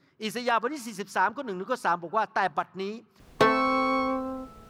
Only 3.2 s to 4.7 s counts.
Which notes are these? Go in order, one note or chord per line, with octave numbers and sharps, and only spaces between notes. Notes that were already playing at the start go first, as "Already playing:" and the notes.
A3 C4 C#6 E6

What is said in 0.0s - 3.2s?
อิสยาห์บทที่ 43 ข้อ1ถึงข้อ 3 บอกว่า แต่บัดนี้